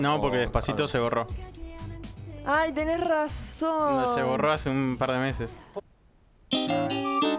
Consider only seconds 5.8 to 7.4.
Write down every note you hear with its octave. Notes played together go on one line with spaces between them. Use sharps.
C4 D#4 G4
E2 A2 D4 F5
C#4 G4
D6
G#3 D4 D#4 F#4 A4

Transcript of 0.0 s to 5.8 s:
No, o- porque despacito ah. se borró. Ay, tenés razón. Se borró hace un par de meses.